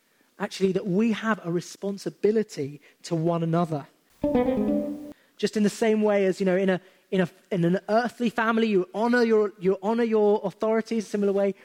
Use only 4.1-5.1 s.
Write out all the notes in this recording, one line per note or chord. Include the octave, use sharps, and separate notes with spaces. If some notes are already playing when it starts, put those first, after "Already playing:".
D4
B3
C4
G#3
D4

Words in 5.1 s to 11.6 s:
Just in the same way as, you know, in, a, in, a, in an earthly family, you honor your, you honor your authorities, a similar way.